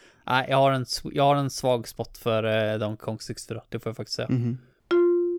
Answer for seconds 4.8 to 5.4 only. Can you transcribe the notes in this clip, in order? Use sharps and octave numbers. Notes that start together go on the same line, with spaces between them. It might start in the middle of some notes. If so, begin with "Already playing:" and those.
F4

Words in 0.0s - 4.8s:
nej, jag har en, jag har en svag spot för eh, Donkey Kong 64, det får jag faktiskt säga. Mhm.